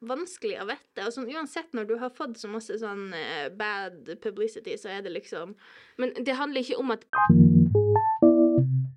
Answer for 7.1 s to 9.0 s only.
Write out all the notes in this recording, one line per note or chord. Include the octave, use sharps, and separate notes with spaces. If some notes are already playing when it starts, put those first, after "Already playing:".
G#5 C6 D#6 G6
F#2 D#3 F3 A#3
G#2 G#4
A5
B3 E4 D5
C3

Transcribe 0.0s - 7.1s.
vanskelig å vite. Og sånn, uansett når du har fått så masse sånn eh, bad publicity, så er det liksom Men det handler ikke om at